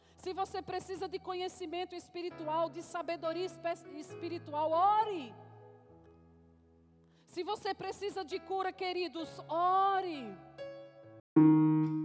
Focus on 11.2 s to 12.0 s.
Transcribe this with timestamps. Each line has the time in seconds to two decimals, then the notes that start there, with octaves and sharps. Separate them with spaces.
11.36 D#3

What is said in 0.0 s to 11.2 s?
Se você precisa de conhecimento espiritual, de sabedoria espiritual, ore. Se você precisa de cura, queridos, ore.